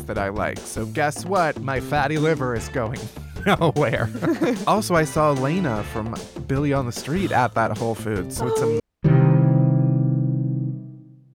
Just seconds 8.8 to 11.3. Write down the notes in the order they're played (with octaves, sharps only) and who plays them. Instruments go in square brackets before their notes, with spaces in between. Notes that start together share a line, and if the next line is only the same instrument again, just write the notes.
[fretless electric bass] C3 D#3 E3 G3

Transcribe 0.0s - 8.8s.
that I like. So guess what? My fatty liver is going nowhere. also, I saw Elena from Billy on the Street at that Whole Foods, so it's a oh.